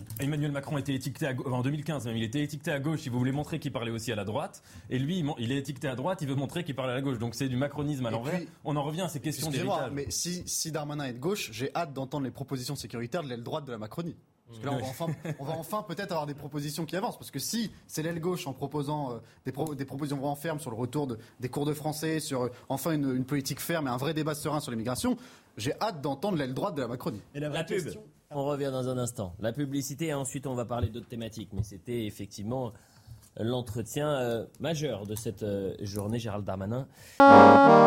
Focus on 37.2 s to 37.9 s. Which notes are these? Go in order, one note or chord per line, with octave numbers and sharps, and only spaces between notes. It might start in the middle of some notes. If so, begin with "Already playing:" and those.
Already playing: C#4
G#2 G3 A#3
D#3 G3 A#3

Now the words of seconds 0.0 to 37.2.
Emmanuel Macron était étiqueté à, gau- en 2015 même. Il était étiqueté à gauche. Il voulait montrer qu'il parlait aussi à la droite. Et lui, il est étiqueté à droite. Il veut montrer qu'il parlait à la gauche. Donc c'est du macronisme à l'envers. On en revient à ces questions d'héritage. mais si, si Darmanin est de gauche, j'ai hâte d'entendre les propositions sécuritaires de l'aile droite de la Macronie. Parce que là, on va enfin, on va enfin peut-être avoir des propositions qui avancent. Parce que si c'est l'aile gauche en proposant euh, des, pro- des propositions vraiment fermes sur le retour de- des cours de français, sur euh, enfin une, une politique ferme et un vrai débat serein sur l'immigration, j'ai hâte d'entendre l'aile droite de la Macronie. Et la vraie La pub. question, On revient dans un instant. La publicité, et ensuite on va parler d'autres thématiques. Mais c'était effectivement l'entretien euh, majeur de cette euh, journée, Gérald Darmanin,